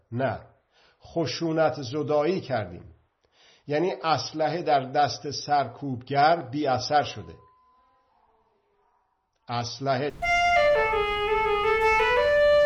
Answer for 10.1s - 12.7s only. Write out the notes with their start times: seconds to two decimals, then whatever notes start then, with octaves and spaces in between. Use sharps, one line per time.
10.22 F5
10.56 D5
10.75 A4
10.93 G#4
11.28 A4
11.45 G#4
11.64 A4
11.81 A4
11.99 B4
12.17 D5